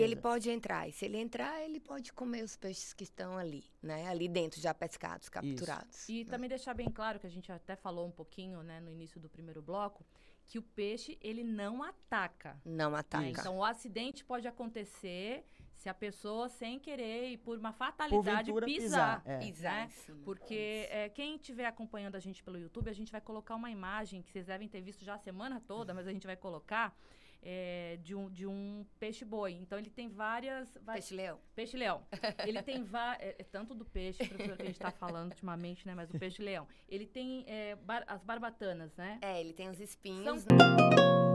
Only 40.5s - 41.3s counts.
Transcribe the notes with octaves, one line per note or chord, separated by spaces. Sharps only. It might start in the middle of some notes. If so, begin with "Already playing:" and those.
Already playing: C3 F3 A#3
F5
D#5
D#5
C#5